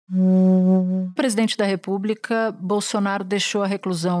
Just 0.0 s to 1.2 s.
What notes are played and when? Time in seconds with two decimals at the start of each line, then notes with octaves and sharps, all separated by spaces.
0.10 F#3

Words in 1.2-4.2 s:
presidente da República, Bolsonaro deixou a reclusão